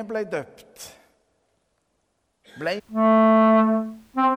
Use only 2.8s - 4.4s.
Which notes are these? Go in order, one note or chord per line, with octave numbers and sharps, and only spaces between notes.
A3
C4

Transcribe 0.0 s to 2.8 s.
ble døpt, ble